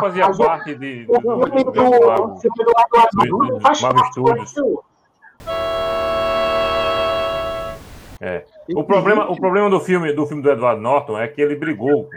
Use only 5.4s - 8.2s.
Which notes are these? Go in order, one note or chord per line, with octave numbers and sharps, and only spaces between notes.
D#2 A#2 C#5 E5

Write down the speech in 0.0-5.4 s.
fazia parte de, o do, filme do, do, do, o filme do Eduardo do- Norton do- faz parte do. MCU.